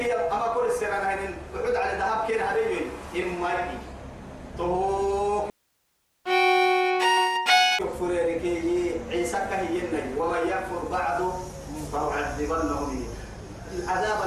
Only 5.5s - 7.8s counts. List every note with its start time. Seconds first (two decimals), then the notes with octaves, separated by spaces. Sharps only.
6.27 F#4 G5
6.99 A#5
7.46 F#5 G#5